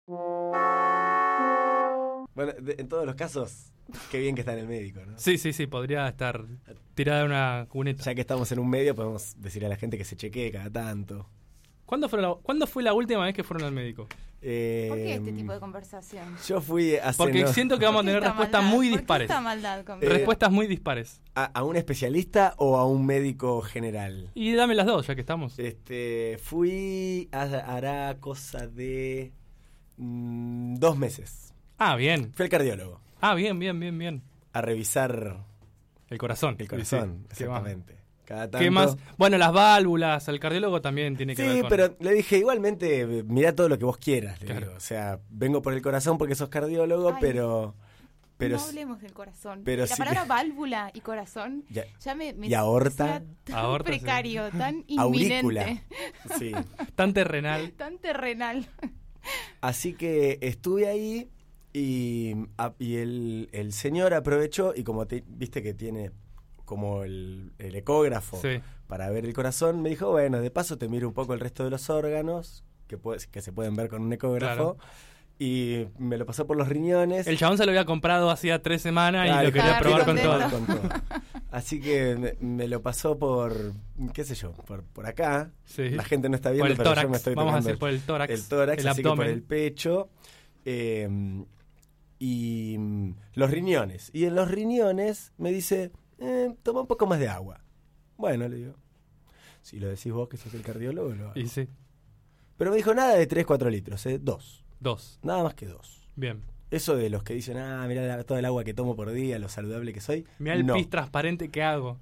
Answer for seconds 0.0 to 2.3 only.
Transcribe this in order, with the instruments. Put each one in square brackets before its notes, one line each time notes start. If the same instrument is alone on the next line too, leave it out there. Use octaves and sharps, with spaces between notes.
[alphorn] F3
[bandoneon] C#4 F#4 A4
[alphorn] C4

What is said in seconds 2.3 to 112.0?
Bueno, en todos los casos, qué bien que está en el médico, ¿no? Sí, sí, sí, podría estar tirada en una cuneta. Ya que estamos en un medio, podemos decirle a la gente que se chequee cada tanto. ¿Cuándo fue, la, ¿Cuándo fue la última vez que fueron al médico? Eh, ¿Por qué este tipo de conversación? Yo fui hace Porque siento que vamos a tener respuestas muy dispares. respuestas muy dispares. A, un especialista o a un médico general? Y dame las dos, ya que estamos. Este, fui a, hará cosa de mm, dos meses. Ah, bien. Fui al cardiólogo. Ah, bien, bien, bien, bien. A revisar el corazón. El corazón, exactamente. ¿Qué más? Bueno, las válvulas, el cardiólogo también tiene que ver con... Sí, pero le dije, igualmente, mira todo lo que vos quieras, le digo. O sea, vengo por el corazón porque sos cardiólogo, pero... Pero no hablemos del corazón. Pero la palabra válvula y corazón ya, me, me y aorta, tan precario, tan inminente. Sí. tan terrenal. tan terrenal. Así que estuve ahí y, y el, el señor aprovechó y como te, viste que tiene como el, ecógrafo para ver el corazón, me dijo, bueno, de paso te miro un poco el resto de los órganos que, que se pueden ver con un ecógrafo. Y me lo pasó por los riñones. El chabón se lo había comprado hacía tres semanas y lo quería probar con todo. Así que me, lo pasó por, qué sé yo, por, por acá. La gente no está viendo, pero yo me estoy Vamos a hacer por el tórax. El tórax, el abdomen. por el pecho. Eh, y mm, los riñones. Y en los riñones me dice, eh, toma un poco más de agua. Bueno, le digo. Si lo decís vos que sos el cardiólogo, lo hago. Y sí. Pero me dijo nada de 3, 4 litros, ¿eh? Dos. Dos. Nada más que dos. Bien. Eso de los que dicen, ah, mira todo el agua que tomo por día, lo saludable que soy. Mira el pis transparente que hago.